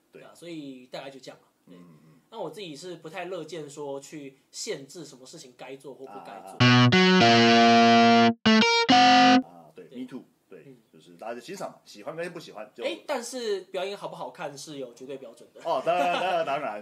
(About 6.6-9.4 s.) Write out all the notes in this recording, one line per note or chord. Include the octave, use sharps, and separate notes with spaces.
B2
F#3
A#3 F4
A3
A#4
C4 F#5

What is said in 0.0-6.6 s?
对啊，所以大概就这样了。对，那我自己是不太乐见说去限制什么事情该做或不该做。